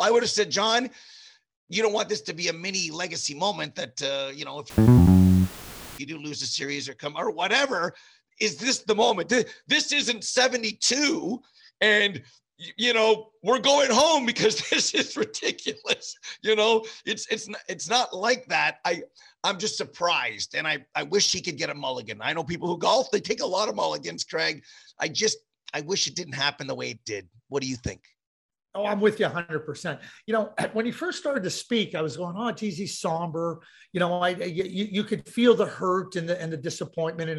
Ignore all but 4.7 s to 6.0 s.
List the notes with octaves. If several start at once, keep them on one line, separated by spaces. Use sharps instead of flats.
A2
B2
F2
F#2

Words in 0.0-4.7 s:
I would have said, Jon, you don't want this to be a mini legacy moment that, uh, you know, if